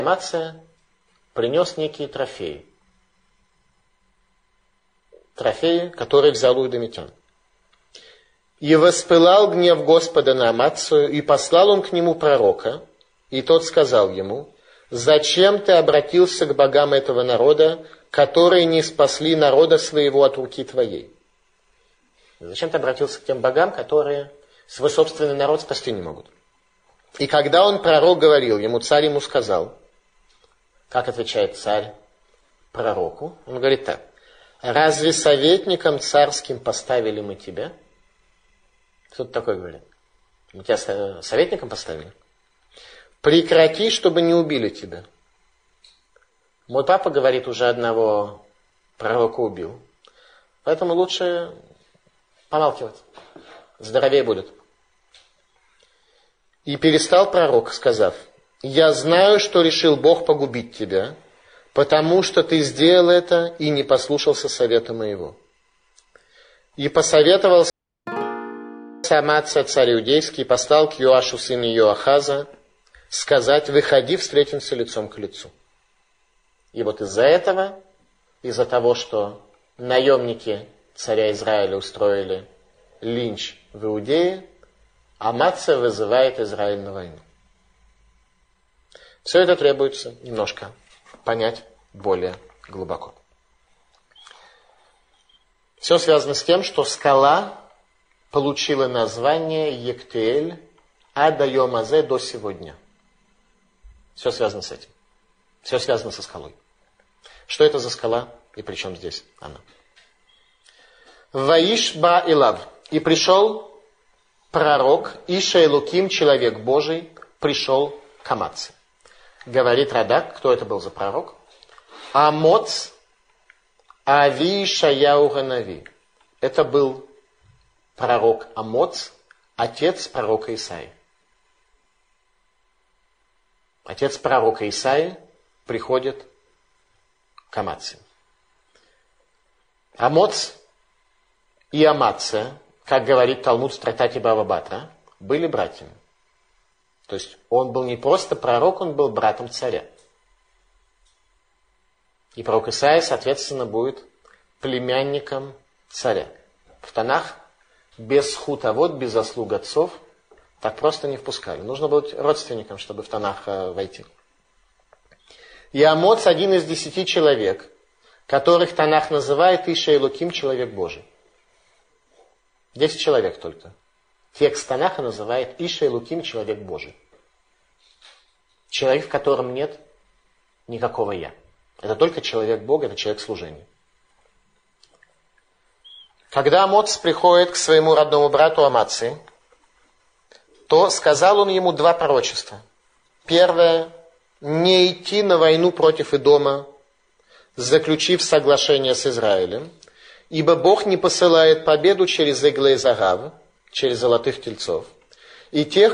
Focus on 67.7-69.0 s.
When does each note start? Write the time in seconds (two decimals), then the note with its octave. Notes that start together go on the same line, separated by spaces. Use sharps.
68.07 F4
68.12 A#3
68.16 G#4
68.21 D4